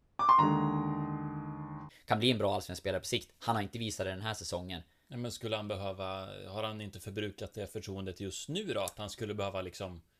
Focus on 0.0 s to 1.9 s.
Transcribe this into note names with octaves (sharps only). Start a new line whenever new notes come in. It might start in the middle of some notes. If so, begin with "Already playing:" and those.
D6
C6
D#2 D3 G#3 A#5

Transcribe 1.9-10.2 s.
Kan bli en bra allsvensk spelare på sikt. Han har inte visat det den här säsongen. Men skulle han behöva, har han inte förbrukat det förtroendet just nu då? Att han skulle behöva liksom